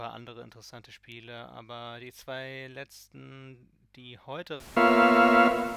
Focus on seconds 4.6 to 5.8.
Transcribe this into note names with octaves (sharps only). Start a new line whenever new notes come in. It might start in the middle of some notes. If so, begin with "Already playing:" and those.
A#3 B3 F4 C#5 E5 F5